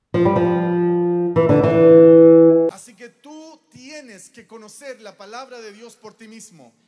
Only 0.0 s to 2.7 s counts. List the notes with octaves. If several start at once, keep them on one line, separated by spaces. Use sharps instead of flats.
F3
G3
F3
E3
D3
E3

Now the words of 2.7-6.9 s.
Así que tú tienes que conocer la palabra de Dios por ti mismo.